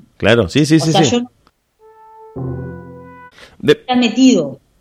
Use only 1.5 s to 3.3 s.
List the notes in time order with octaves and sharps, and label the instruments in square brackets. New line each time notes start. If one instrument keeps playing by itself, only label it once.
[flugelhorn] A4
[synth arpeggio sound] F2 C3 F3 C4 F4 [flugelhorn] B4
[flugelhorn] B4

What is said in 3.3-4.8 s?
de, metido.